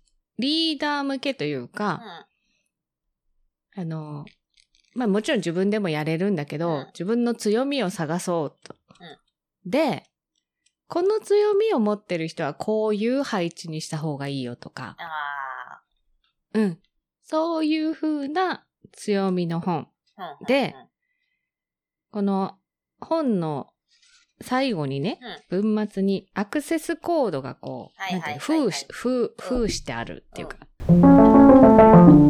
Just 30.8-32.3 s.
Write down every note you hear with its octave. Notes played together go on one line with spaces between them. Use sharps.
F3
C#4
A3
C#4
C4
A3
A3
F3
D3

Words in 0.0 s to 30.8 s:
リーダー向けといううん。か、あの、まあもちろん自分でもやれるんだけど、うん自分の強みを探そうと。うんで、この強みを持ってる人はこういう配置にした方がいいよとか、あうん。そういう風な強みの本。で、この本の最後にね、文末にアクセスコードがこう、なんていう封し、封、封してあるっていうか、